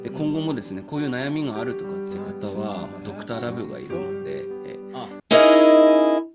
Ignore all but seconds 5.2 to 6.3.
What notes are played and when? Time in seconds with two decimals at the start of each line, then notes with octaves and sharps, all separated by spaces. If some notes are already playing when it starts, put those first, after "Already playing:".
5.31 C#4 D#4 E4 G#4 A#4 D#5